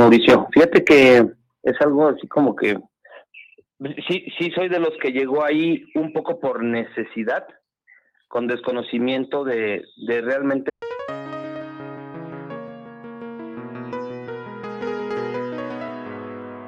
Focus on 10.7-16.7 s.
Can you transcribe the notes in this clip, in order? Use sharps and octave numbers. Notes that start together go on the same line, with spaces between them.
A#4
B4
C#5
C#3 D#5
D#4
D#5
D#4
D#5
D#4
C#3
C#3
E3
C#3
A#3 C#5
A#3
A#3
A#3
A#3
E4
B2
B2
B2 B4
B2
B2 A#4
G#3
G#3 G#4
B3 A#4
G#4
G#3
G#4
B2
B3 B4
D#4
C#5
B3
E5
B3
G#2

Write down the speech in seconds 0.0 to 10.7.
Mauricio. Fíjate que es algo así como que sí, sí soy de los que llegó ahí un poco por necesidad, con desconocimiento de, de realmente